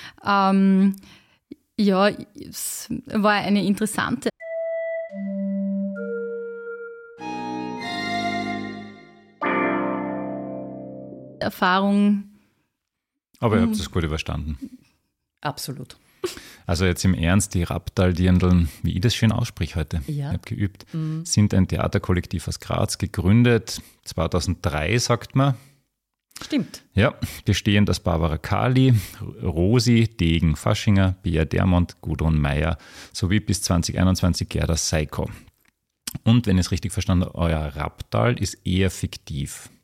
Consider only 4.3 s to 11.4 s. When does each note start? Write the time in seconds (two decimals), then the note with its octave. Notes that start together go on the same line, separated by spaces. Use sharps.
4.41 E5
5.11 G3
5.97 A#4
7.19 B1 D#4 G#5
7.79 G#1 F4 G4 F5 A#6 C7
9.41 C2 C3 F3 D4 D5